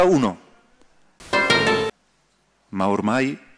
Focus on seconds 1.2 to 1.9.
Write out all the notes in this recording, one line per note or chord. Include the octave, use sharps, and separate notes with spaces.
G3 C5
A#4
A2
A4